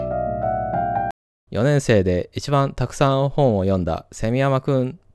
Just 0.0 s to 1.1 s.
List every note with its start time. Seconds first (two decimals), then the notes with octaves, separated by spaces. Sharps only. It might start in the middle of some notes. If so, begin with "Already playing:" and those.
Already playing: B1 D5 E5
0.11 D#5 F5
0.27 A2
0.42 E5 F#5
0.73 B1 F5 G5
0.95 G5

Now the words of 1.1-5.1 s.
4年生で一番たくさん本を読んだセミヤマくん